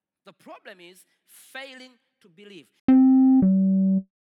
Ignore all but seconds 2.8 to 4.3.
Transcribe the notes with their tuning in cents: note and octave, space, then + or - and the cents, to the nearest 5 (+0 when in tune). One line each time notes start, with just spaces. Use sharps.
C4 +5
G3 -40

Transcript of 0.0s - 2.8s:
The problem is failing to believe.